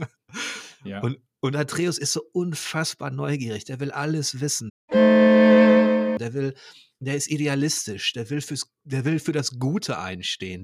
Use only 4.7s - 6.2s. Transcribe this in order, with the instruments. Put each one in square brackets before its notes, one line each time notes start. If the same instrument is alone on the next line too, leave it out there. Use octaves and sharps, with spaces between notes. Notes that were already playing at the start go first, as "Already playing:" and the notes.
[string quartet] A3 D#4 C5